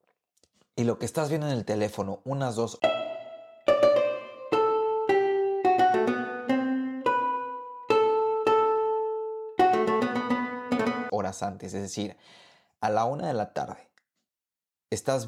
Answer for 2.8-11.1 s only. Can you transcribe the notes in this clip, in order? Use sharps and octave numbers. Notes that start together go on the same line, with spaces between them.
E5
D5
D5
C5
A4
G4
F#4
F#4
A3
B3
C4
B4
A4
A4
F#4
A3
A3
B3
B3
B3
B3
A3
B3